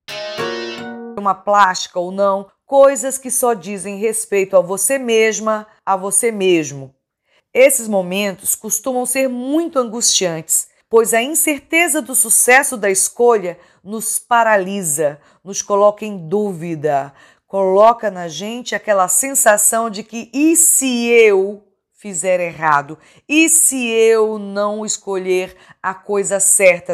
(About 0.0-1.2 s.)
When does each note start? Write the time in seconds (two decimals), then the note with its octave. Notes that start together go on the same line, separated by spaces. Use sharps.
0.09 G#3 A3 F4 G#4
0.38 A#2 A#3 F4 F#4 B4 C#5 A#5
0.78 A#3 F#5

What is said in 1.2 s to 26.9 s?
uma plástica ou não, coisas que só dizem respeito a você mesma, a você mesmo. Esses momentos costumam ser muito angustiantes pois a incerteza do sucesso da escolha nos paralisa, nos coloca em dúvida, coloca na gente aquela sensação de que e se eu fizer errado? E se eu não escolher a coisa certa